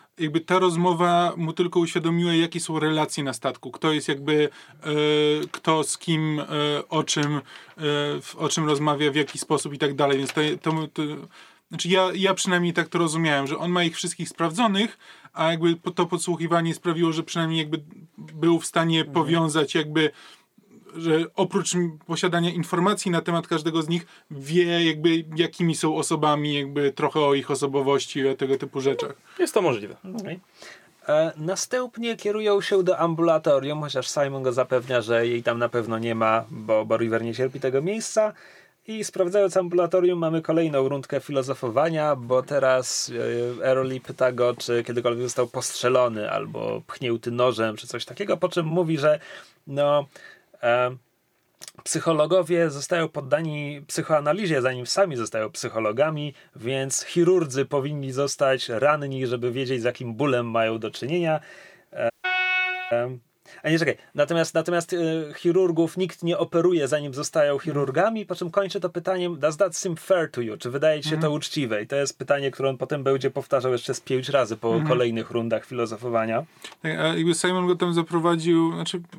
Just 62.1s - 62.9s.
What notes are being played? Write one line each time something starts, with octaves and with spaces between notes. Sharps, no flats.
F#4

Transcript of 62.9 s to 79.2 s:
A nie czekaj, natomiast, natomiast e, chirurgów nikt nie operuje, zanim zostają chirurgami, po czym kończy to pytaniem, does that seem fair to you? Czy wydaje ci się to uczciwe? I to jest pytanie, które on potem będzie powtarzał jeszcze z pięć razy po kolejnych rundach filozofowania. Tak, a jakby Simon go tam zaprowadził, znaczy